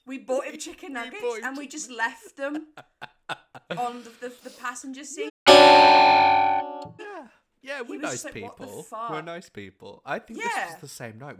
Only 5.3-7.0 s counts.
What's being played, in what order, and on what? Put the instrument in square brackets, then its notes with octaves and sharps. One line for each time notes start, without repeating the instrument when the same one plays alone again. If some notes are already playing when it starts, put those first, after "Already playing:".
[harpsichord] C#4 D4 F#4 [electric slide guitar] F#5 G5 A5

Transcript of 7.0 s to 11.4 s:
Yeah. Yeah, we're nice like, people. We're nice people. I think this Yeah. was the same night.